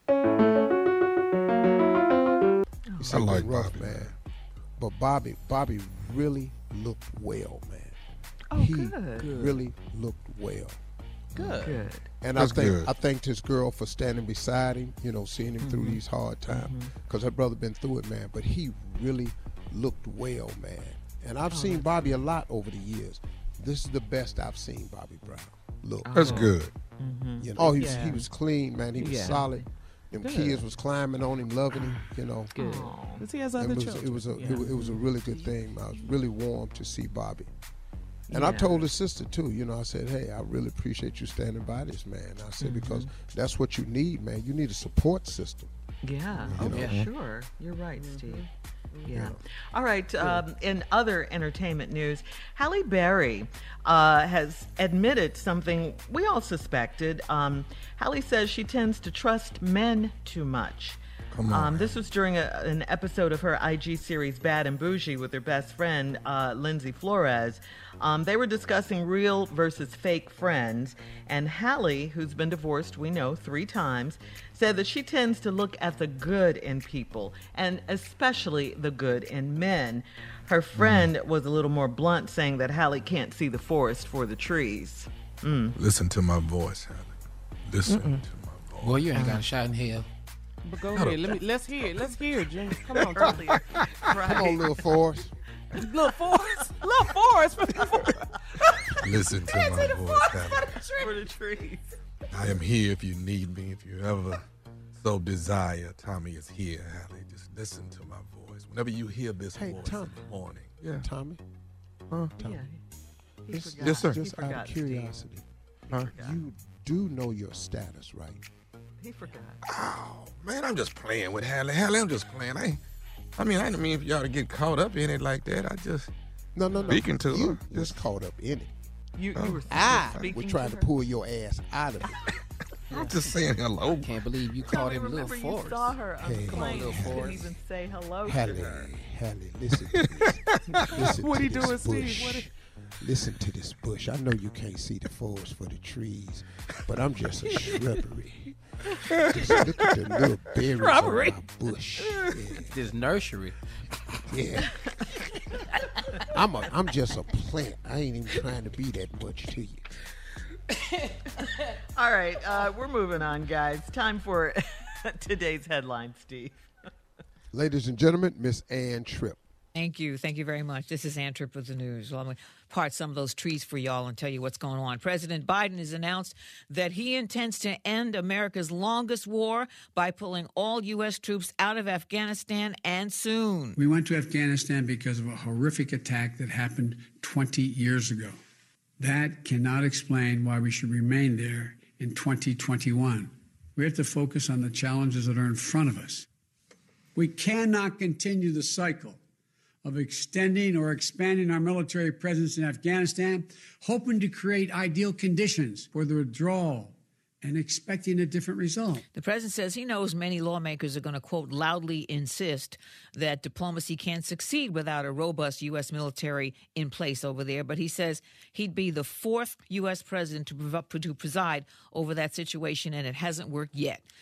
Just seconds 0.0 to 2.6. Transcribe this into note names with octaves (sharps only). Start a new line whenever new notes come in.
C#4
A2
A3
C#4
F#4
F#4
F#4
F#4
F#3
A#3
F#3
E4
F4
C4
F4
G3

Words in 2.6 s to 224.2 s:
Oh. He said, I like rough, Bobby, man." But Bobby, Bobby really looked well, man. Oh, he good. Good. really looked well. Good. Good. And That's I think good. I thanked his girl for standing beside him, you know, seeing him through Mhm. these hard times, Mhm. because her brother been through it, man. But he really looked well, man. And I've Oh, seen that's Bobby a lot over the years. This is the best I've seen Bobby Brown look. That's good. Mhm. You know, oh, he was, Yeah. he was clean, man. He was Yeah. solid. Them Good. kids was climbing on him, loving him. You know, Good. Because he has it other was, children. It was a Yeah. it, was, it was a really good thing. I was really warm to see Bobby. And I told his sister too. You know, I said, "Hey, I really appreciate you standing by this man." I said because that's what you need, man. You need a support system. Yeah. You Oh, yeah. Sure. You're right, Steve. Yeah. Yeah. All right. Um, in other entertainment news, Halle Berry uh, has admitted something we all suspected. Um, Halle says she tends to trust men too much. Come on, Um, this was during a, an episode of her IG series Bad and Bougie with her best friend, uh, Lindsay Flores. Um, they were discussing real versus fake friends, and Halle, who's been divorced, we know, three times, said that she tends to look at the good in people, and especially the good in men. Her friend was a little more blunt, saying that Halle can't see the forest for the trees. Mm. Listen to my voice, Halle. Listen Mm-mm. to my voice. Boy, you ain't got a shot in hell. But go Shut ahead. Let me. Let's hear it. Let's hear it, Jim. Come on, Earlier. Come on, little Forrest. Little Forrest. Little Forrest. Listen to my see the voice, forest for the tree. For the trees. I am here if you need me. If you ever so desire, Tommy is here, Halle. Just listen to my voice. Whenever you hear this Hey, voice Tommy. in the morning. Yeah. Tommy. Huh? Tommy. Yeah. He Just. Yes, sir. Just He out of curiosity, Huh? you do know your status, right? He forgot. Oh, man, I'm just playing with Halle. Halle, I'm just playing. I, I mean, I didn't mean for y'all to get caught up in it like that. I just No, no, no. speaking to you her. was caught up in it. You, Oh. you were I speaking was trying to her? pull your ass out of it. I'm just saying hello. Can't believe you called Tommy, him Little remember you saw her on Hey. the Come on, plane. Little You didn't even say hello to Halle, her. Halle, listen to this. listen What to he doing, Steve? bush. What he- Listen to this bush. I know you can't see the forest for the trees, but I'm just a shrubbery. Just look at the little berries Shrubbery? on my bush. Yeah. This nursery. yeah. I'm a, I'm just a plant. I ain't even trying to be that much to you. All right, uh, we're moving on, guys. Time for today's headline, Steve. Ladies and gentlemen, Miss Ann Tripp. Thank you. Thank you very much. This is Ann Tripp with the news. Well, I'm going to part some of those trees for y'all and tell you what's going on. President Biden has announced that he intends to end America's longest war by pulling all U.S. troops out of Afghanistan and soon. We went to Afghanistan because of a horrific attack that happened 20 years ago. That cannot explain why we should remain there in 2021. We have to focus on the challenges that are in front of us. We cannot continue the cycle of extending or expanding our military presence in Afghanistan, hoping to create ideal conditions for the withdrawal and expecting a different result. The president says he knows many lawmakers are going to, quote, loudly insist that diplomacy can't succeed without a robust U.S. military in place over there. But he says he'd be the fourth U.S. president to, to preside over that situation, and it hasn't worked yet.